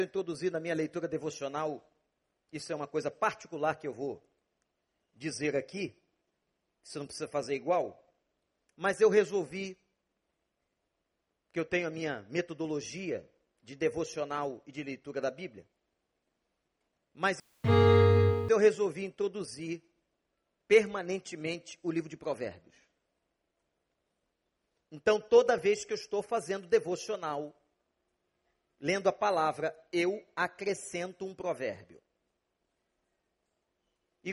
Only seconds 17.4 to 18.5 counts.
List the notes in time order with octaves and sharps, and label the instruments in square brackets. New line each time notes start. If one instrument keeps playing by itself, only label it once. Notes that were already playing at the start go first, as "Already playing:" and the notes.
[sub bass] G2 [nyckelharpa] A#3 G#4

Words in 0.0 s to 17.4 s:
introduzi na minha leitura devocional, isso é uma coisa particular que eu vou dizer aqui, você não precisa fazer igual, mas eu resolvi que eu tenho a minha metodologia de devocional e de leitura da Bíblia. Mas